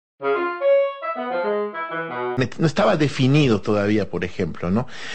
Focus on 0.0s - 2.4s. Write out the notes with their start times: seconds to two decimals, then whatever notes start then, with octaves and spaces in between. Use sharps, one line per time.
0.22 C#3
0.35 F4
0.61 C#5
1.02 E5
1.16 B3
1.31 F3
1.42 G#3
1.73 E4
1.91 E3
2.09 B2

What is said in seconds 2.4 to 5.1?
no estaba definido todavía, por ejemplo, ¿no?